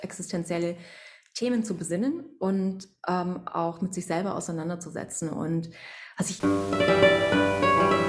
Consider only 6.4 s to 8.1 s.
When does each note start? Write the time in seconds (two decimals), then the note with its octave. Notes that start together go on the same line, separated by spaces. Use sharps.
6.43 G2
6.73 E5
6.80 D5
6.88 E3 G3 E5
7.02 D5
7.32 G2 B4
7.62 C#5
7.77 E3 G3
7.91 E5